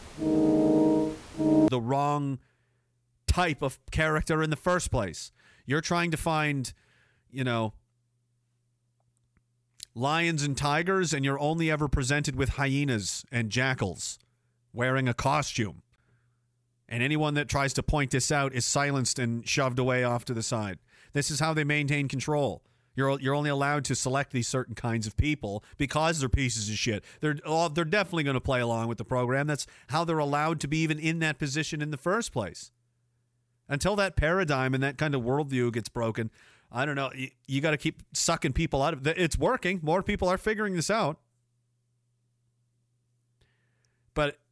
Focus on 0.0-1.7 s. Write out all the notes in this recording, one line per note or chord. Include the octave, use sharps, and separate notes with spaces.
D#2 D3 G#3 D#4 A#4
D2 D3 G#3 D#4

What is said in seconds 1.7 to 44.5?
the wrong type of character in the first place. You're trying to find, you know, lions and tigers, and you're only ever presented with hyenas and jackals wearing a costume. And anyone that tries to point this out is silenced and shoved away off to the side. This is how they maintain control. You're you're only allowed to select these certain kinds of people because they're pieces of shit. They're all, they're definitely going to play along with the program. That's how they're allowed to be even in that position in the first place. Until that paradigm and that kind of worldview gets broken, I don't know. You, you got to keep sucking people out of it. It's working. More people are figuring this out. But